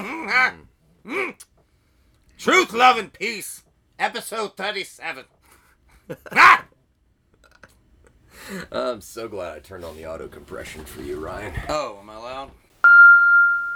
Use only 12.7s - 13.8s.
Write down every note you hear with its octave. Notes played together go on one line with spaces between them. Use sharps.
F6